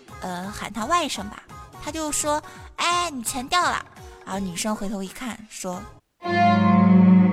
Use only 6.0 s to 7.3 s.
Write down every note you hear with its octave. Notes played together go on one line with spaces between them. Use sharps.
G#2 F#3 F4